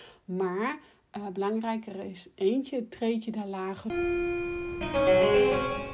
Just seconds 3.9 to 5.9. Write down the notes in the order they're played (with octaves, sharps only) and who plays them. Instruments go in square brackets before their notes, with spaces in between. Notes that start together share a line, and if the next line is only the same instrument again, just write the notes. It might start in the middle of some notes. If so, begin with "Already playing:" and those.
Already playing: [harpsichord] F4
D#4
C#4
F#3
G#3
C4
C#4